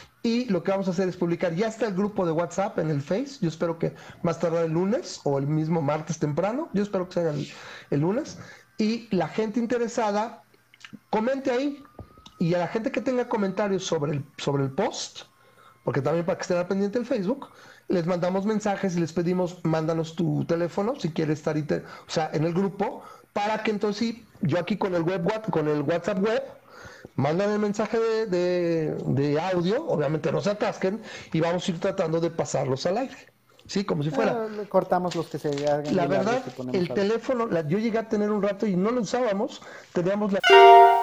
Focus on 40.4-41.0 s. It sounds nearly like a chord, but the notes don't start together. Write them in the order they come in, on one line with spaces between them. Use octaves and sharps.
F#5 F5 G4 A#4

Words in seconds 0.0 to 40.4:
Y lo que vamos a hacer es publicar. Ya está el grupo de WhatsApp en el Face. Yo espero que más tardar el lunes o el mismo martes temprano. Yo espero que sea el, el lunes. Y la gente interesada, comente ahí. Y a la gente que tenga comentarios sobre el, sobre el post, porque también para que estén al pendiente del Facebook, les mandamos mensajes y les pedimos, mándanos tu teléfono si quieres estar o sea, en el grupo, para que entonces yo aquí con el web con el WhatsApp web, mandan el mensaje de, de- de audio, obviamente no se atasquen, y vamos a ir tratando de pasarlos al aire. Sí, como si fuera. Ah, cortamos los que se hagan La verdad, el teléfono, la- yo llegué a tener un rato y no lo usábamos, teníamos la